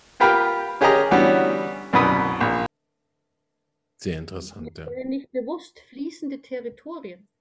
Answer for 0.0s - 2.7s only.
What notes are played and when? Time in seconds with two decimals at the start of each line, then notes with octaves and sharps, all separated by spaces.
0.20 F4 G4 A#4 B4 F5 G5
0.81 C#4 G4 G#4 A#4 D#5 A#5
1.11 D3 E3 G3 B3 C#4 F#4
1.93 C2 F#2 B2 B4 D#6
2.41 A#1